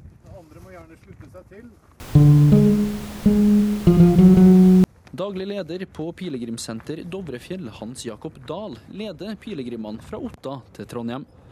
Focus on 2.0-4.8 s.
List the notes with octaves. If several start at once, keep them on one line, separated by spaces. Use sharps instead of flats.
D3
G#3
G#3
F3
F3
F#3
F#3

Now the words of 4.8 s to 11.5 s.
Daglig leder på pilegrimssenter Dovrefjell, Hans Jakob Dahl, leder pilegrimene fra Otta til Trondheim.